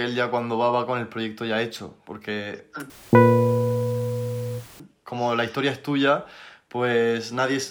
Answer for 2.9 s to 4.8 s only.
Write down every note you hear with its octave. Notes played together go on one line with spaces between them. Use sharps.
A#2 B4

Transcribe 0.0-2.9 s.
él ya cuando va va con el proyecto ya hecho, porque